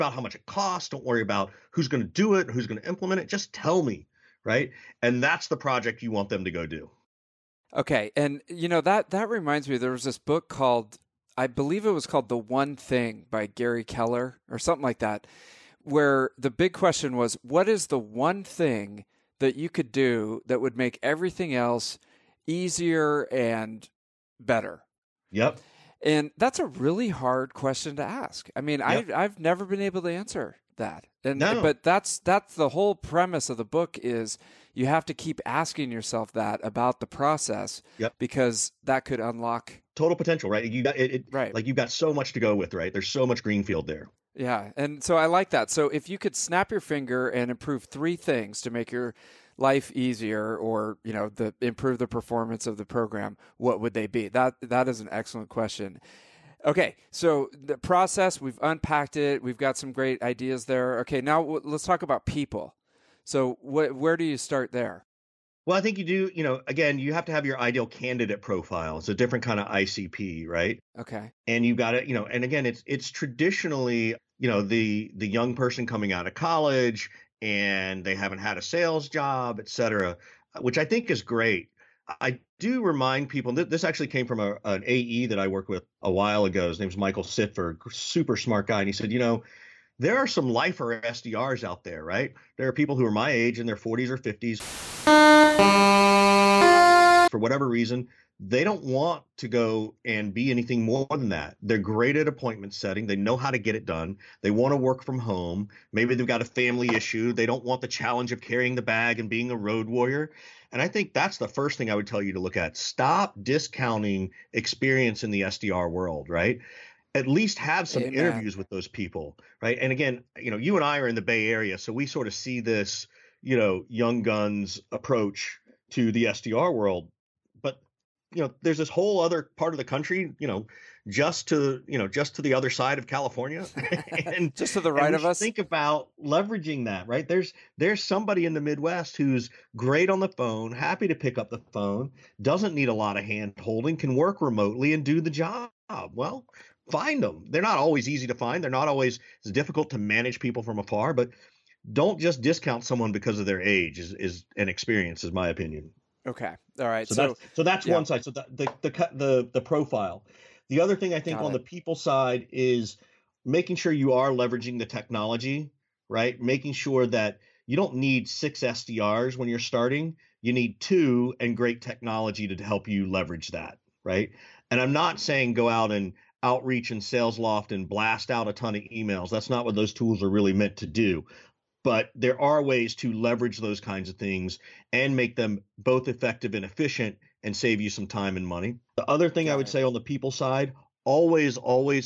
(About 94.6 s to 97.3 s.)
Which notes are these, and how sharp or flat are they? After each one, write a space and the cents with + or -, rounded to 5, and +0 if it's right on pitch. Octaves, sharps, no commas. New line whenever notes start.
D#4 -45
G3 +30
F4 +5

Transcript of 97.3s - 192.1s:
for whatever reason. They don't want to go and be anything more than that. They're great at appointment setting. They know how to get it done. They want to work from home. Maybe they've got a family issue. They don't want the challenge of carrying the bag and being a road warrior. And I think that's the first thing I would tell you to look at. Stop discounting experience in the SDR world, right? At least have some Amen. interviews with those people, right? And again, you know, you and I are in the Bay Area, so we sort of see this, you know, young guns approach to the SDR world you know there's this whole other part of the country you know just to you know just to the other side of california. And just to the right of us? think about leveraging that right? There's there's somebody in the midwest who's great on the phone happy to pick up the phone doesn't need a lot of hand holding can work remotely and do the job. Well find them. They're not always easy to find. They're not always it's difficult to manage people from afar but don't just discount someone because of their age is, is an experience is my opinion Okay. All right. So, so that's so that's yeah. one side. So the, the the the the profile. The other thing I think Got on it. the people side is making sure you are leveraging the technology, right? Making sure that you don't need six SDRs when you're starting. You need two and great technology to help you leverage that, right? And I'm not saying go out and outreach and SalesLoft and blast out a ton of emails. That's not what those tools are really meant to do but there are ways to leverage those kinds of things and make them both effective and efficient and save you some time and money. The other thing Got I would it. say on the people side, always, always